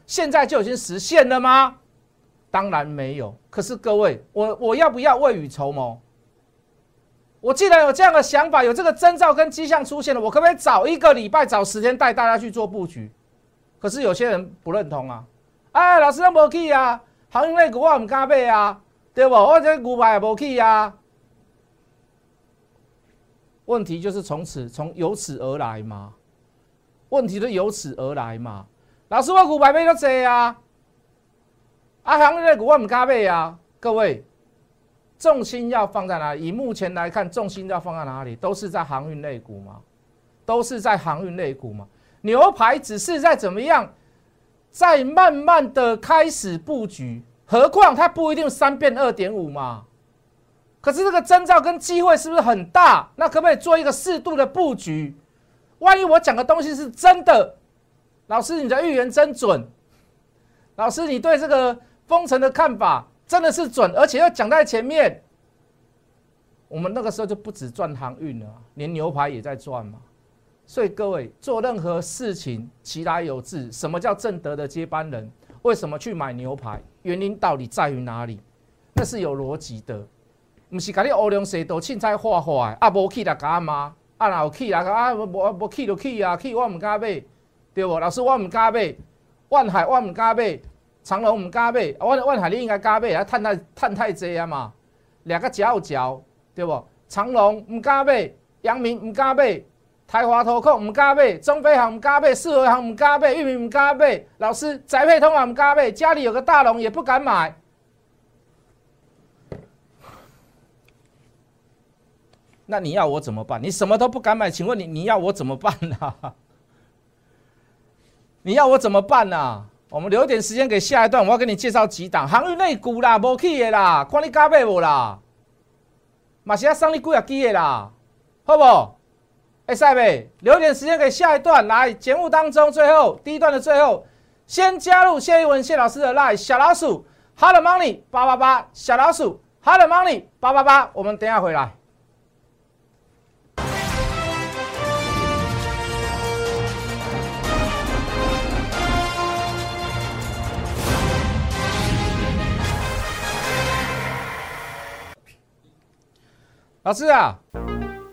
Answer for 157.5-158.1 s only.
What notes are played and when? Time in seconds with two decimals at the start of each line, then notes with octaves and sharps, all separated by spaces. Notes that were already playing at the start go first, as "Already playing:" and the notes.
157.54 A#1 A#2
157.68 G#4
157.81 G4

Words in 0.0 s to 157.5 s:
现在就已经实现了吗？当然没有。可是各位，我我要不要未雨绸缪？我既然有这样的想法，有这个征兆跟迹象出现了，我可不可以早一个礼拜、早十天带大家去做布局？可是有些人不认同啊！哎，老师都无去啊，行业内股我唔敢买啊。对不？我这股牌也不去啊。问题就是从此从由此而来嘛。问题是由此而来嘛。老师，我股牌买得多啊。啊，行业股我唔敢买啊。各位，重心要放在哪里？以目前来看，重心要放在哪里？都是在航运类股嘛。都是在航运类股嘛。牛排只是在怎么样，在慢慢的开始布局。何况它不一定三变二点五嘛，可是这个征兆跟机会是不是很大？那可不可以做一个适度的布局？万一我讲的东西是真的，老师你的预言真准，老师你对这个封城的看法真的是准，而且又讲在前面，我们那个时候就不止赚航运了，连牛排也在赚嘛。所以各位做任何事情，其来有志。什么叫正德的接班人？为什么去买牛排？原因到底在于哪里？那是有逻辑的，不是甲你乌龙蛇都凊彩画画的，啊无去来干嘛？啊若有去来啊无无去就去啊，去我唔敢买，对不？老师我唔敢买，万海我唔敢买，长隆唔敢买，万万海你应该敢买，啊赚太赚太济啊嘛，两个嚼嚼，对不？长隆唔敢买，阳明唔敢买。台华投控唔加倍，中飞航唔加倍，四维航唔加倍，玉米唔加倍。老师，宅配通航唔加倍，家里有个大龙也不敢买。那你要我怎么办？你什么都不敢买，请问你你要我怎么办呢？你要我怎么办 呢？我们留点时间给下一段，我要给你介绍几档航运类股啦，无去的啦，看你加倍无啦，马是要送你几啊支的啦，好不？哎，赛贝，留点时间给下一段来节目当中，最后第一段的最后，先加入谢一文谢老师的 line 小老鼠，Hello money 八八八，小老鼠，Hello money 八八八，我们等下回来。老师啊。